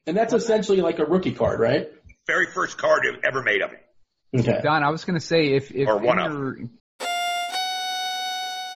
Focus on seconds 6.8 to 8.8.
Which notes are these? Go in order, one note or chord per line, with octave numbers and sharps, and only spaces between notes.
F5
F#5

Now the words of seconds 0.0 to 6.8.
And that's essentially like a rookie card, right? Very first card ever made of it. Okay. Don, I was going to say if, if Or in one of your